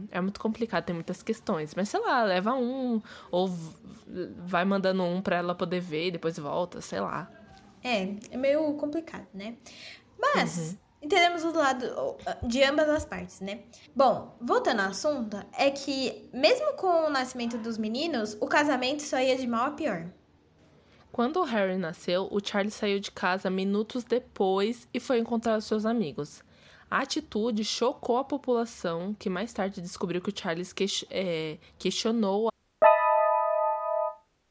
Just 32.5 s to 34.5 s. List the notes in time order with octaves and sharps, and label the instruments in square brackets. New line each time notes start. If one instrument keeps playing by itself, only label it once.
[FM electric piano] D#5 E5 A5 B5 D#6